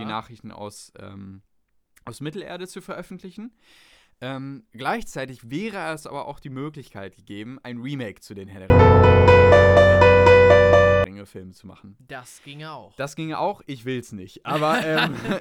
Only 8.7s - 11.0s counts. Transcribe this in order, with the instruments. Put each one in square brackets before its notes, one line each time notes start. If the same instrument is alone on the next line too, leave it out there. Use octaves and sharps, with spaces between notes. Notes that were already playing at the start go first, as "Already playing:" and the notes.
Already playing: [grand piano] F#1 E2 B2 [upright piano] B4
[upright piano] A4
B4
B4
D5
D5
B4
B4
D5
D5